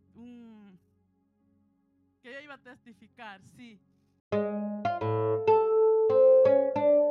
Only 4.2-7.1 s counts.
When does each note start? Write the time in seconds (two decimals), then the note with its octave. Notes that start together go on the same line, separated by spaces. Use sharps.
4.32 G#3
4.85 F4
5.01 A2
5.48 A4
6.10 C4
6.45 C#4
6.76 D4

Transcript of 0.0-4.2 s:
un que yo iba a testificar, sí.